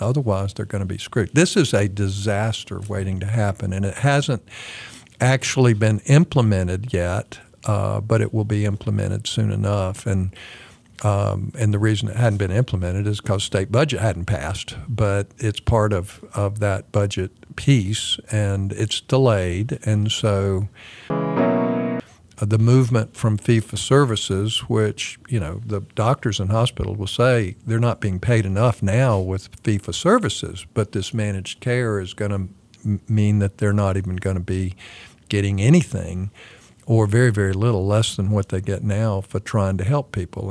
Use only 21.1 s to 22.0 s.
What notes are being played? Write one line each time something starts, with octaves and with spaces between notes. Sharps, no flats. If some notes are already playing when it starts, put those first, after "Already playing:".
Already playing: C#3 E3 G#3
B2 F#3 A#3 C#4 E4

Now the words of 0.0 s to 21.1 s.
Otherwise, they're going to be screwed. This is a disaster waiting to happen, and it hasn't actually been implemented yet, uh, but it will be implemented soon enough. And um, and the reason it hadn't been implemented is because state budget hadn't passed, but it's part of, of that budget piece, and it's delayed, and so